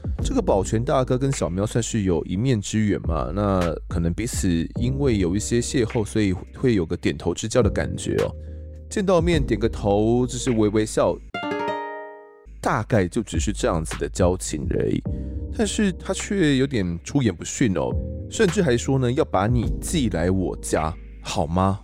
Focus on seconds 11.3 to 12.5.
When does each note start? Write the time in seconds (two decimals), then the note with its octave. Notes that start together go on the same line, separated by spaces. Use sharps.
11.34 F5
11.43 D4
11.51 G#4
11.59 A#4
11.68 D#5